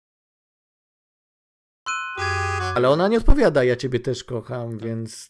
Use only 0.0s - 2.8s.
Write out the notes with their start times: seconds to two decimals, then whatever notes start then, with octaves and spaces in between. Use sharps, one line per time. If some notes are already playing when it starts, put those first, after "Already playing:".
1.86 C6 E6 F#6 D#7
2.18 F#2 G4 G#4 D6 G#6
2.60 F#3 F#4 D6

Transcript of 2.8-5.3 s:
ale ona nie odpowiada, ja ciebie też kocham, tak. więc